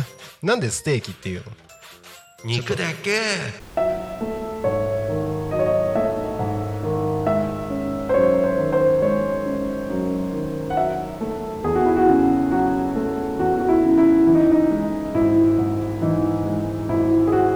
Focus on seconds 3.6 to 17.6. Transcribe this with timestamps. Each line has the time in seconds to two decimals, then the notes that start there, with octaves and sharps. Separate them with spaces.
3.77 F#3 E5
4.21 A3
4.64 G#2 C#5
5.08 D#3
5.51 F#3 D#5
5.59 C#5
5.66 D#5
5.95 A3 E5
6.39 G#2
6.83 D#3
7.26 G#3 E5
7.70 C#4
8.09 C5
8.14 F#2 C#5
8.44 C5
8.58 D#3
8.72 C5
9.02 G#3 C#5
9.46 C#4
9.90 F#2
10.33 D#3
10.70 F#5
10.77 F#3 E5
11.21 A3
11.64 E2 G#4
11.75 F#4
11.86 E4
11.97 F#4
12.08 C#3
12.51 F#3 F#4
12.96 A3
13.39 E2 F#4
13.59 F#4
13.68 E4
13.83 C#3
13.98 E4
14.27 E3 E4
14.35 D#4
14.52 D#4
14.71 G#3
15.14 G#1 E4
15.58 G#2
16.02 E3 D#4
16.45 G#3
16.89 G#1 E4
17.27 G#4
17.32 F#4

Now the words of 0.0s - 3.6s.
なんでステーキっていうの？肉だっけ？